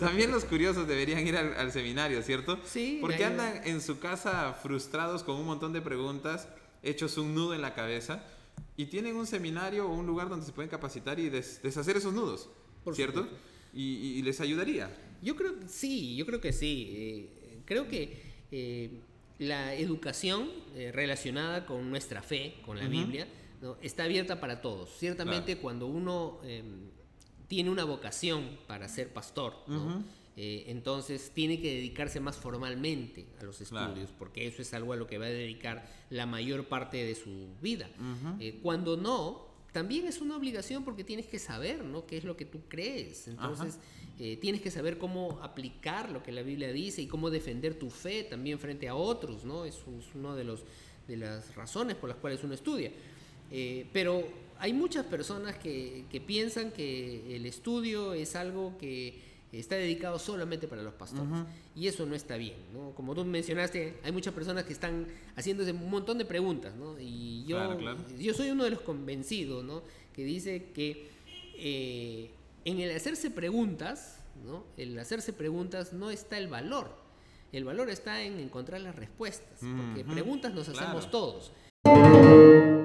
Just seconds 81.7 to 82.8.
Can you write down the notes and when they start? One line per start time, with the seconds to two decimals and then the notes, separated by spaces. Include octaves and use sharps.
81.85 D4
81.95 D3
82.04 D#3
82.13 C#4
82.23 D#3